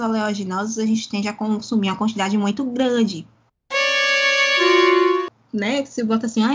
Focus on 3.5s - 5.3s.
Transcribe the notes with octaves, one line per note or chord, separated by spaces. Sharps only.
C#5 D5
F4 F#4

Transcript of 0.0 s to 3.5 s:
oleaginosas, a gente tende a consumir uma quantidade muito grande,